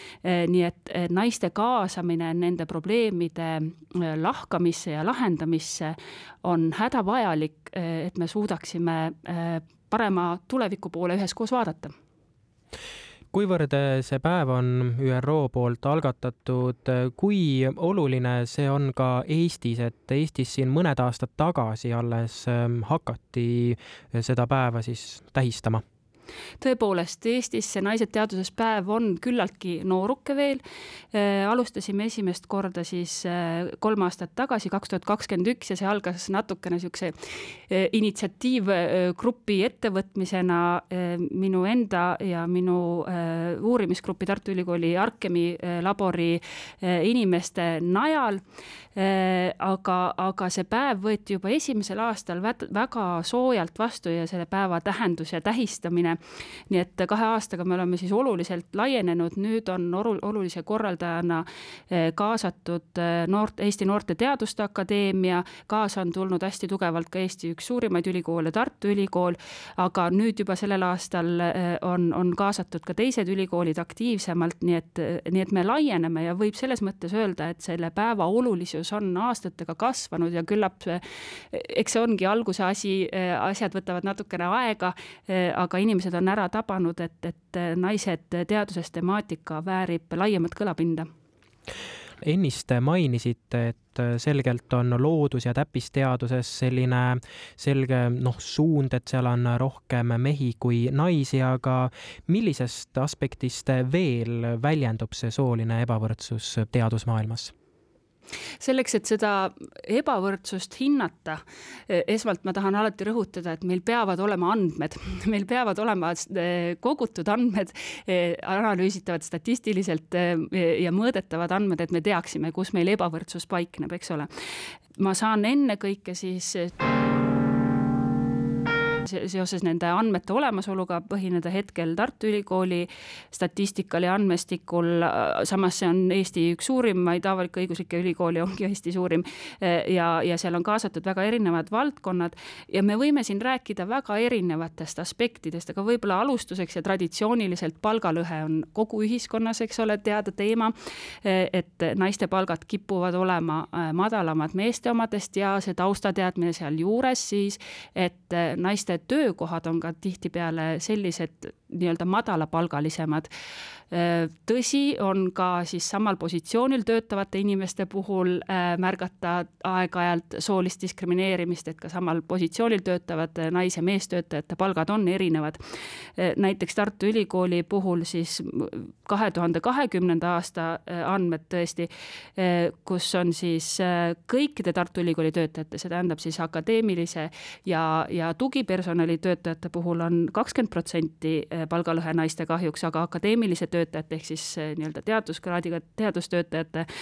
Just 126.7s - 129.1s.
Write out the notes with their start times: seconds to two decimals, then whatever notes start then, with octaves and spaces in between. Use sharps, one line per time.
126.80 D#2 C#3 G3 C5
128.67 A#4